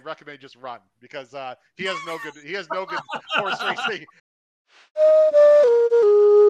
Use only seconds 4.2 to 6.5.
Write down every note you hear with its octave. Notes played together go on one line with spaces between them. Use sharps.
D#5
D5
B4
A#4
A#4
G#4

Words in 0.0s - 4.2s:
recommend just run because uh, he has no good he has no good horse racing.